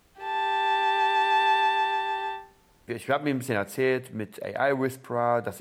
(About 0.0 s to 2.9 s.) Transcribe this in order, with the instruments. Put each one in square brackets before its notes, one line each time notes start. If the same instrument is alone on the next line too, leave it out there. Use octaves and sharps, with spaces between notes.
[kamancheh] G4 A5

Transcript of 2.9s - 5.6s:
ich habe mir ein bisschen erzählt mit AI Whisperer, dass